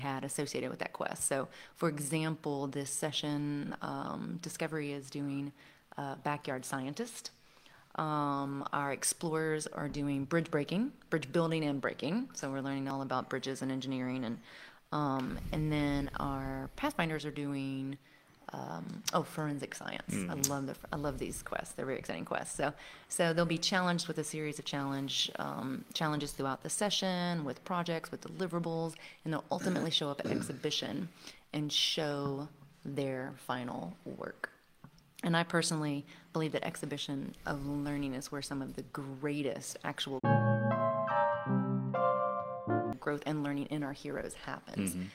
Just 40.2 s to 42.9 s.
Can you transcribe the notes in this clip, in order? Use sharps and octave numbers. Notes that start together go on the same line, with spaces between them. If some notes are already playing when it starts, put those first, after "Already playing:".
A#2 D3 G#3 C#5 G#5 G6
E5 C6
D5 G#5 A#5 D6 E6 G6
C3 G3
C5 D5 F5 C6 D6
A2 D4 F4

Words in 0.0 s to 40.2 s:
had associated with that quest. So, for example, this session, um, Discovery is doing uh, backyard scientist. Um, our explorers are doing bridge breaking, bridge building and breaking. So we're learning all about bridges and engineering, and um, and then our pathfinders are doing um, oh forensic science. I love the I love these quests. They're very exciting quests. So so they'll be challenged with a series of challenge um, challenges throughout the session with projects with deliverables, and they'll ultimately show up at exhibition and show their final work. And I personally believe that exhibition of learning is where some of the greatest actual